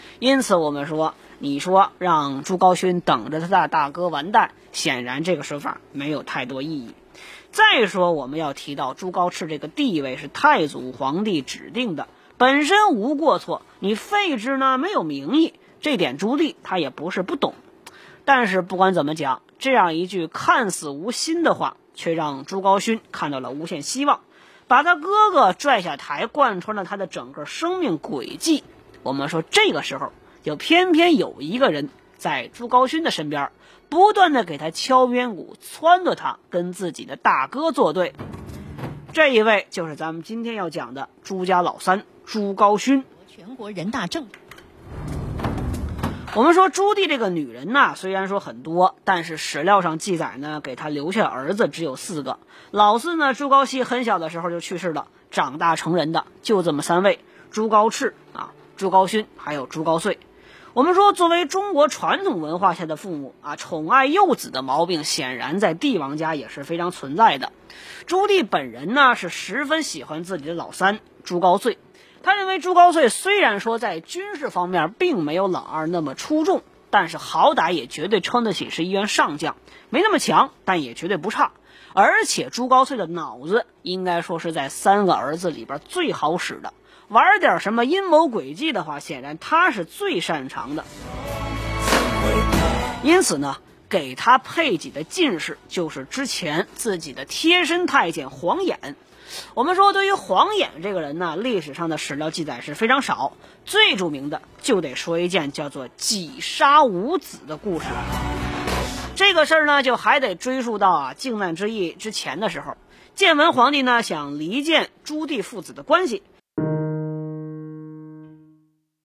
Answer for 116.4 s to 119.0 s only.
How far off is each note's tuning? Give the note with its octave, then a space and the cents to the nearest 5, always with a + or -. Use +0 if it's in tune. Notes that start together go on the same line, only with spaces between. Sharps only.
D#3 -5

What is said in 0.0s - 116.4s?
因此，我们说，你说让朱高勋等着他的大哥完蛋，显然这个说法没有太多意义。再说，我们要提到朱高炽这个地位是太祖皇帝指定的。本身无过错，你废之呢没有名义，这点朱棣他也不是不懂。但是不管怎么讲，这样一句看似无心的话，却让朱高煦看到了无限希望，把他哥哥拽下台，贯穿了他的整个生命轨迹。我们说这个时候，就偏偏有一个人在朱高煦的身边，不断的给他敲边鼓，撺掇他跟自己的大哥作对。这一位就是咱们今天要讲的朱家老三朱高勋。全国人大政。我们说朱棣这个女人呐，虽然说很多，但是史料上记载呢，给她留下儿子只有四个。老四呢，朱高煦很小的时候就去世了，长大成人的就这么三位：朱高炽啊、朱高勋，还有朱高燧。我们说，作为中国传统文化下的父母啊，宠爱幼子的毛病，显然在帝王家也是非常存在的。朱棣本人呢，是十分喜欢自己的老三朱高燧。他认为朱高燧虽然说在军事方面并没有老二那么出众，但是好歹也绝对称得起是一员上将，没那么强，但也绝对不差。而且朱高燧的脑子应该说是在三个儿子里边最好使的，玩点什么阴谋诡计的话，显然他是最擅长的。因此呢，给他配给的进士就是之前自己的贴身太监黄衍。我们说，对于黄衍这个人呢，历史上的史料记载是非常少。最著名的就得说一件叫做“挤杀五子”的故事了。这个事儿呢，就还得追溯到啊靖难之役之前的时候。建文皇帝呢想离间朱棣父子的关系，